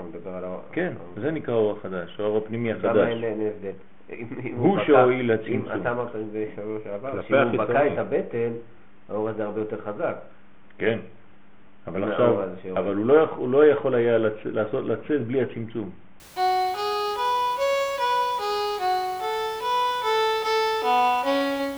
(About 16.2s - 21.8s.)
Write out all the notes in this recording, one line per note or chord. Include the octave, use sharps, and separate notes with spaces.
F#4
G#4
B4
C#5
B4
G#4
F#4
A4
B4
A4
A4
B3
C#4